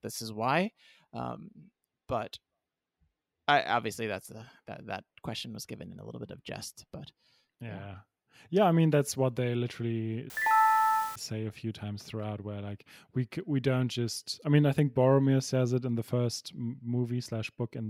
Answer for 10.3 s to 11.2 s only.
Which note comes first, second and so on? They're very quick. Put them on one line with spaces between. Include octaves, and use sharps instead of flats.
A6 B6 A5 E6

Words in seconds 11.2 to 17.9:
say a few times throughout. Where like we we don't just. I mean, I think Boromir says it in the first movie slash book in